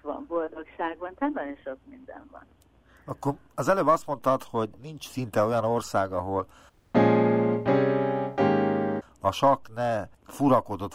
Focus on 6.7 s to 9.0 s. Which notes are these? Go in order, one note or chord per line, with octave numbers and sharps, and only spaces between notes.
A#2 F3 G#3 C#4 G#4
C3 G3 C#4 G#4
G#2 D#3 A#3 C#4 G4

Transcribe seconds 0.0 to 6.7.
van, boldogság van, tehát nagyon sok minden van. Akkor az előbb azt mondtad, hogy nincs szinte olyan ország, ahol